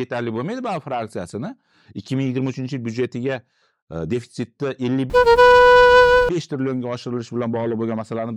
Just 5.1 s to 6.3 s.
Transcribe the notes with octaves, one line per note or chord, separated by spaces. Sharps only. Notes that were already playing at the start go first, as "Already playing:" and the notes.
B4
A#4
B4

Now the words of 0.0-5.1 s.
yetarli bo'lmaydi baribir fraksiyasini. ikki ming yigirma uchinchi yil byudjetiga defitsitni ellik